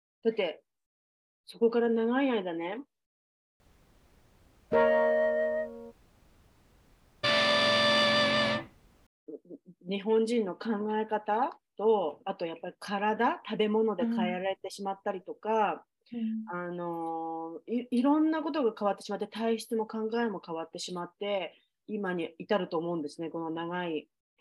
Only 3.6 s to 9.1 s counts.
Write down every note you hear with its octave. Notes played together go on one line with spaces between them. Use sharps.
A#3 A#4 C#5 D#5
C2 A2 D5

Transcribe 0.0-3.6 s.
だって、そこから長い間ね、